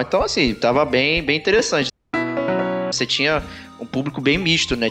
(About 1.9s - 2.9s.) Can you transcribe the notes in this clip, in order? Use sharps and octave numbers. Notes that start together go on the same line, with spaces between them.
B2 E4
C#4
F#3
C#4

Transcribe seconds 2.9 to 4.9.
Você tinha um público bem misto, né?